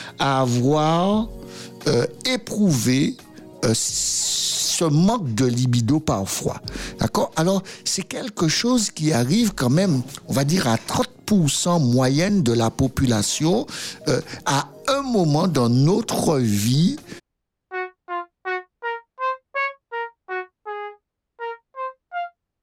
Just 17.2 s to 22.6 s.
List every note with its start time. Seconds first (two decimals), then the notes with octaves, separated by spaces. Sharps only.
17.72 F#4
18.09 F4
18.45 F#4
18.83 A#4
19.20 C5
19.55 C#5
19.92 A#4
20.29 F#4
20.67 G#4
21.40 A#4
21.76 C5
22.12 F5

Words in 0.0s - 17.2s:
à avoir euh, éprouvé euh, ce manque de libido parfois. D'accord? Alors, c'est quelque chose qui arrive quand même, on va dire, à 30% moyenne de la population euh, à un moment dans notre vie.